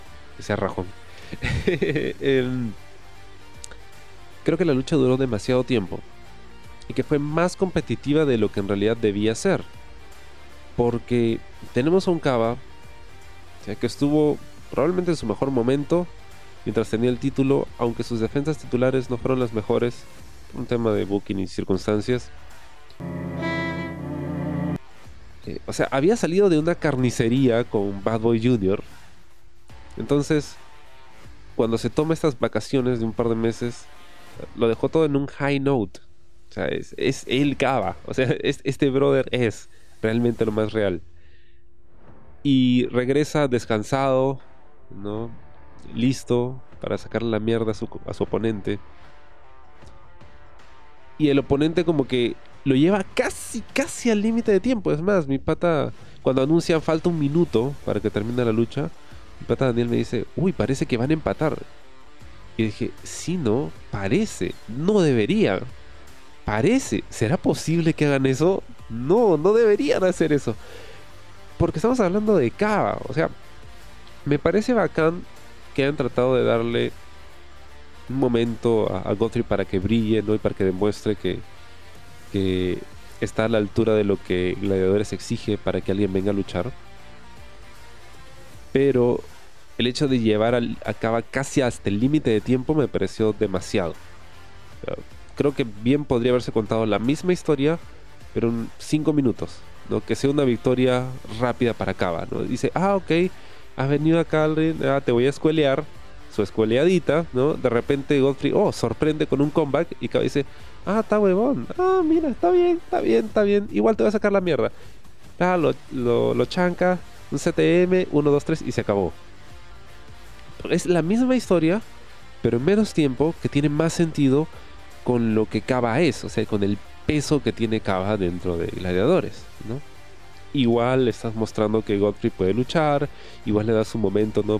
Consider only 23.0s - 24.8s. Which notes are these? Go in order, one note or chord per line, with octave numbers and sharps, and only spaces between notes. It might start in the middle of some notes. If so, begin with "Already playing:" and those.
Already playing: F2 C#3 E3
E4
F2 D3 F3